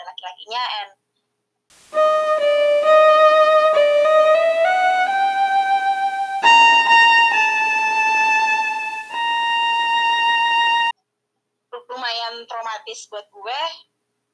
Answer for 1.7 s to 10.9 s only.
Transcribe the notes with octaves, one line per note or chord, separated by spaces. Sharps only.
D#5
D5
D#5
D5
D#5
E5
F#5
G5
A#5
A#5
A5
A#5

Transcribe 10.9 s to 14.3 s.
lumayan traumatis buat gue.